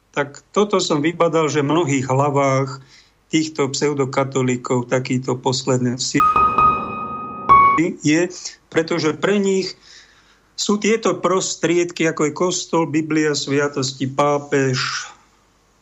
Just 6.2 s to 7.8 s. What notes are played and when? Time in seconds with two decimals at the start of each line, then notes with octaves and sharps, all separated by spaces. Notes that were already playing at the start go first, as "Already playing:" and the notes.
Already playing: D#6
6.36 D#6
6.58 D#6
7.49 C#6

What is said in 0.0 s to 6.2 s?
Tak toto som vybadal, že v mnohých hlavách týchto pseudokatolíkov takýto posledný